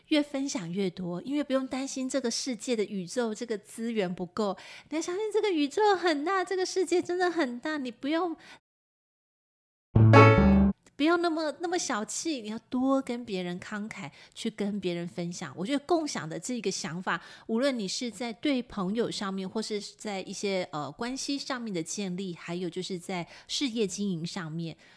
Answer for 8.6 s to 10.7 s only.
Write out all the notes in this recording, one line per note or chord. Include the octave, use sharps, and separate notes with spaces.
A2
C#4 A4
D2 G3